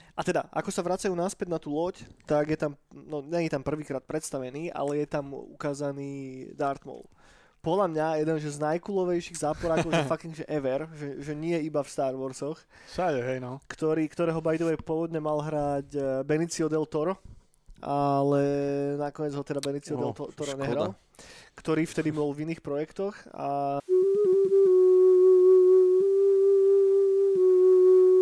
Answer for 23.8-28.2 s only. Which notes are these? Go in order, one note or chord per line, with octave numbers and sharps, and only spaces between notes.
F#4
G4
G#4
F#4
G4
F#4
G4
F#4
G4
F#4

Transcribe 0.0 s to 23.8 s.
a teda, ako sa vracajú naspäť na tú loď, tak je tam, no nie je tam prvýkrát predstavený, ale je tam ukázaný Darth Maul. Podľa mňa jeden že z najkulovejších záporákov, že fucking že ever, že, že nie iba v Star Warsoch, Všade, hej, no. ktorý, ktorého by the way pôvodne mal hrať eh, Benicio del Toro, ale nakoniec ho teda Benicio Oh, del To- Toro škoda. nehral, ktorý vtedy bol v iných projektoch a